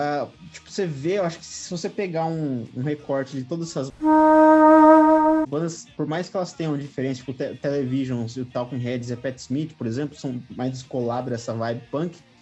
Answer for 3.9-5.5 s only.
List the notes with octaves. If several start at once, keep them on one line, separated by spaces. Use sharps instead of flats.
D#4